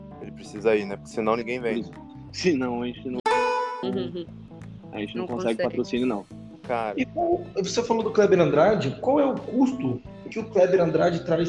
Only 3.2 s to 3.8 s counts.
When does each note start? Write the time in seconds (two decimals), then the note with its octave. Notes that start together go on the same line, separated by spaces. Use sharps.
3.26 A4
3.31 B4